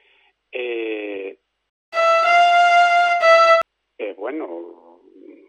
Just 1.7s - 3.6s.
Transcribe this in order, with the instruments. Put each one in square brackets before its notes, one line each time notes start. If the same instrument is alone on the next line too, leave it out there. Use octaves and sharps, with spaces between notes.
[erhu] E5
F5
E5